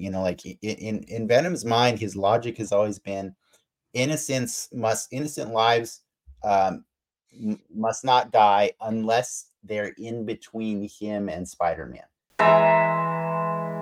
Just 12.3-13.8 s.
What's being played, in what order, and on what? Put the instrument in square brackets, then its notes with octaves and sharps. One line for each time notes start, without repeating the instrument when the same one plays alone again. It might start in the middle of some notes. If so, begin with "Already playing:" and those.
[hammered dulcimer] E3 G#3 E5 A#5